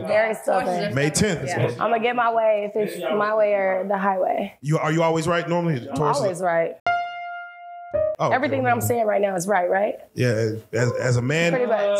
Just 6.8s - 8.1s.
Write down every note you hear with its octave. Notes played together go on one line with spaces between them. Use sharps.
F5
D5 D#5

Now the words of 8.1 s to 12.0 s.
Oh, okay. Everything that I'm saying right now is right, right? Yeah. As, as a man, Pretty much.